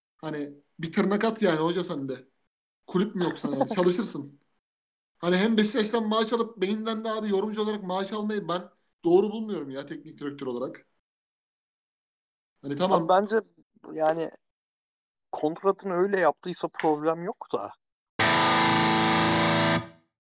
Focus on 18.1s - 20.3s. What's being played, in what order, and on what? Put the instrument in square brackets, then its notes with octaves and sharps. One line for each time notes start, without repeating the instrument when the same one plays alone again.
[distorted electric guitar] E2 A2